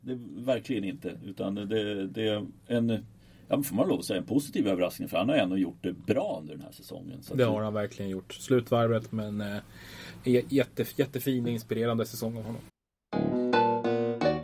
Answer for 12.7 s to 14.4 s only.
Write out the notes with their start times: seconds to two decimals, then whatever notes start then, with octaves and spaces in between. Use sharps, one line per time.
13.13 D1 G#3
13.31 B2
13.53 A#2 G3 B4 A5
13.84 A#2 B3
14.21 D#2 F#4 D5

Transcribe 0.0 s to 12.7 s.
Det, verkligen inte. Utan det, det är en, ja, men får man lov att säga, en positiv överraskning. För han har ändå gjort det bra under den här säsongen. Det har han verkligen gjort. Slutvarvet men eh, jätte, jättefin inspirerande säsong av honom.